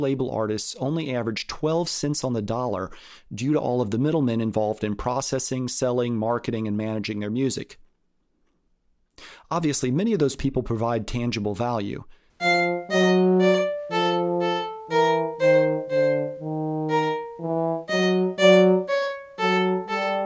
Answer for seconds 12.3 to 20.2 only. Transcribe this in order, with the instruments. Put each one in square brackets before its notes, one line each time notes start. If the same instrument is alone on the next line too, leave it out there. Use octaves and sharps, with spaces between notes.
[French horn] F3 [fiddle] F5
[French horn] F#3 [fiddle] D#5
[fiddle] D5
[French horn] F3 [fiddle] A4
[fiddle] A4
[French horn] E3 [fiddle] A#4
[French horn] D#3 [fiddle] C5
[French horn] D3 [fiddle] C5
[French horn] D#3
[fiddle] A#4
[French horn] E3
[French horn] F#3 [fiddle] D#5
[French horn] F#3 [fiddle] D5
[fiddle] C#5
[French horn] F#3 [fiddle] A4
[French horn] G3 [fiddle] A4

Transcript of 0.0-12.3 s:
label artists only average 12 cents on the dollar due to all of the middlemen involved in processing, selling, marketing, and managing their music. Obviously, many of those people provide tangible value,